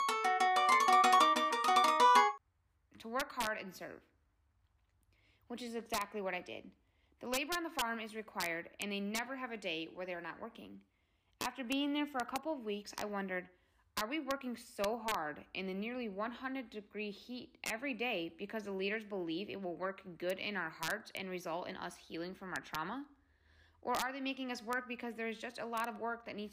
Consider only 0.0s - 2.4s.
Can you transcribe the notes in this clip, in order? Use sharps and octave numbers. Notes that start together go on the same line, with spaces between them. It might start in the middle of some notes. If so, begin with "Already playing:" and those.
Already playing: C#6
A4
F#4
F#4
D5 D6
A4 C6
C#6
F#4 D6
F#4 D#6
C#6
D#4 D6
D#4 D6
A#4 D6
D#6
F#4
D6
D#4 D#6
B4 D6
G#4 C#6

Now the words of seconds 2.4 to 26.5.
to work hard and serve. Which is exactly what I did. The labor on the farm is required, and they never have a day where they are not working. After being there for a couple of weeks, I wondered, are we working so hard in the nearly 100 degree heat every day because the leaders believe it will work good in our hearts and result in us healing from our trauma? Or are they making us work because there's just a lot of work that needs